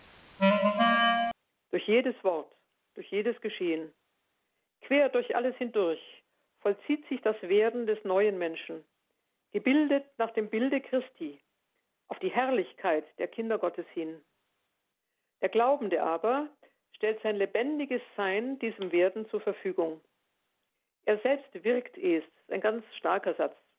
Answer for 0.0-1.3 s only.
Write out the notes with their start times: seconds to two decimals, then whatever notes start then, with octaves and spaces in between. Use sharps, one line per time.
0.42 G3
0.51 G#3
0.64 G#3
0.79 A#3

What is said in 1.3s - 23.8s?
Durch jedes Wort, durch jedes Geschehen. Quer durch alles hindurch vollzieht sich das Werden des neuen Menschen, gebildet nach dem Bilde Christi, auf die Herrlichkeit der Kinder Gottes hin. Der Glaubende aber stellt sein lebendiges Sein diesem Werden zur Verfügung. Er selbst wirkt es, ein ganz starker Satz,